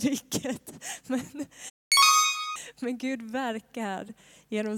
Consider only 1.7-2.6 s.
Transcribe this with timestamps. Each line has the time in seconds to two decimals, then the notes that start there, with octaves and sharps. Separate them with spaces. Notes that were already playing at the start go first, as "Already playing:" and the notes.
1.92 C#7
1.97 C#6
2.02 D#6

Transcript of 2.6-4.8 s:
men Gud verkar genom